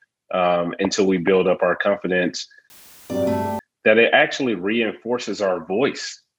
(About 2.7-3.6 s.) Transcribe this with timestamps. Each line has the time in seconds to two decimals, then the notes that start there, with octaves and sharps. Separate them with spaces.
3.10 G2 C3 F#3 D5
3.27 G2 A3
3.42 G4 D5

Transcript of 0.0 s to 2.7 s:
um, until we build up our confidence,